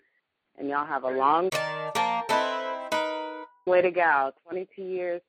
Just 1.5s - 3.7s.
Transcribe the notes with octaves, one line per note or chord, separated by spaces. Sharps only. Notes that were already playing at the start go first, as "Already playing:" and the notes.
D#3 D5 A5
F3 A#3 A#4 G5 A5
C4 D#4 E4 A4 B4 C5
D#4 A#4 B4